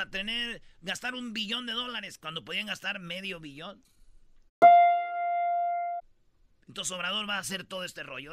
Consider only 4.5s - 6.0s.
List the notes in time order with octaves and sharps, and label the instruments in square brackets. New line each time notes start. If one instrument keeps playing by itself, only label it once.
[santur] F5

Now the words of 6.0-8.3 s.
Entonces Obrador va a hacer todo este rollo,